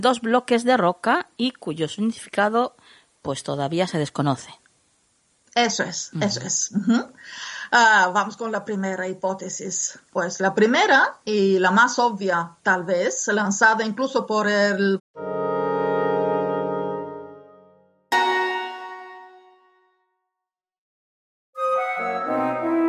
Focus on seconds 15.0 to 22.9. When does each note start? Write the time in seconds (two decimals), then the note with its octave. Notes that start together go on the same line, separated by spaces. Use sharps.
15.17 F#2 D3 G#4 A#4 C5 D#5
18.12 F#4 A#5
21.56 C5 D#6
21.77 E5 F#5
21.98 F#2 F#3 A#3 C#5 E6
22.25 B2 B3 C4 D#4
22.62 E4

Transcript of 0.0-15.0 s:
dos bloques de roca y cuyo significado pues todavía se desconoce. Eso es, eso es. Ah, vamos con la primera hipótesis. Pues la primera y la más obvia, tal vez, lanzada incluso por el,